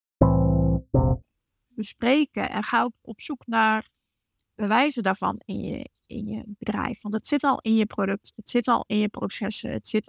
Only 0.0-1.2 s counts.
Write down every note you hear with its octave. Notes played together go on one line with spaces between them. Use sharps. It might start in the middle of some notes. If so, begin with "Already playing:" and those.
C2 A2 E3 C4
E1 A#1 C3